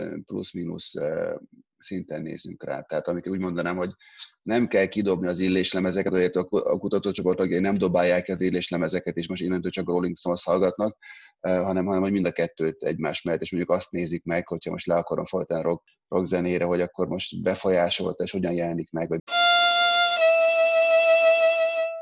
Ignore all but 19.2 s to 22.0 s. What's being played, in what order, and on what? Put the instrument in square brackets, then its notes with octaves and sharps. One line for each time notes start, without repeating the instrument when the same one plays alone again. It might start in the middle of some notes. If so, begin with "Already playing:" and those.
[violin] F5
E5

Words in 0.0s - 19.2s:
plusz-minusz szinten nézünk rá. Tehát amikor úgy mondanám, hogy nem kell kidobni az illéslemezeket, vagy a kutatócsoport tagjai nem dobálják az illéslemezeket, és most innentől csak Rolling Stones hallgatnak, hanem, hanem hogy mind a kettőt egymás mellett, és mondjuk azt nézik meg, hogyha most le akarom folytani rock, rock zenére, hogy akkor most befolyásolta, és hogyan jelenik meg, vagy